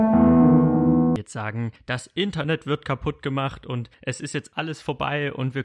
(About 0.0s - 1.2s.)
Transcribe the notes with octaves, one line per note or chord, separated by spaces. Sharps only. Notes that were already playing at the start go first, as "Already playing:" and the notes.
Already playing: A3
E2
D#3
E2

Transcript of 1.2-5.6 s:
jetzt sagen, das Internet wird kaputt gemacht und es ist jetzt alles vorbei und wir